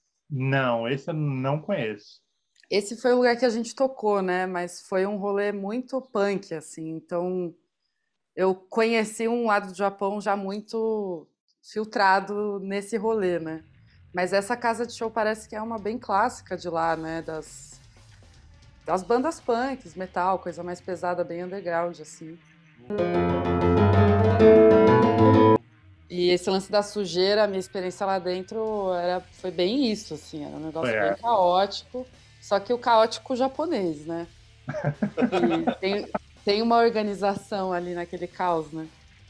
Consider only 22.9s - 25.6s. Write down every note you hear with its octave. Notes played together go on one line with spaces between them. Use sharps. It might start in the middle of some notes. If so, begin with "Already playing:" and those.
Already playing: G#3
F3
F2
C#3
F2
F2
G2 G#3
G2 G#3
G2
A3
G2
A#3
E2 A3
E2
G3
B2
A2 A#3
A2
C4
A2 B3